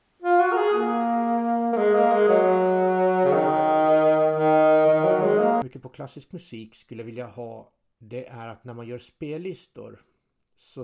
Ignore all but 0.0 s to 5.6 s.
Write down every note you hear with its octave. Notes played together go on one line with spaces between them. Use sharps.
F4
F#4
A#4
G#4
A#3
A#3
G#3
A#3
G#3
F#3
C#3
D#3
D#3
D#3
F#3
G#3
A#3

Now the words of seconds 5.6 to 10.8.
mycket på klassisk musik skulle vilja ha, det är att när man gör spellistor så